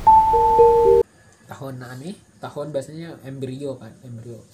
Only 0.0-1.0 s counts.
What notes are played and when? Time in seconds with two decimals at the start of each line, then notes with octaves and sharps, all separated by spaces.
0.07 A5
0.33 A#4
0.59 A#4
0.85 G4